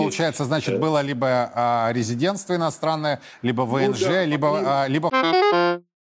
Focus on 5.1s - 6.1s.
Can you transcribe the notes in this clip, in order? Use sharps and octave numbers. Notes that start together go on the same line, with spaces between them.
C4
E3
F#4
G#4
F3